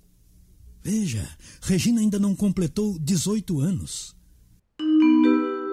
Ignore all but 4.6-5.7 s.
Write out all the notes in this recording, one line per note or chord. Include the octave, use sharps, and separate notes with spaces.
D#4
B3 D#4
G4 B4 E6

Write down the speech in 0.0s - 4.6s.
Veja, Regina ainda não completou 18 anos.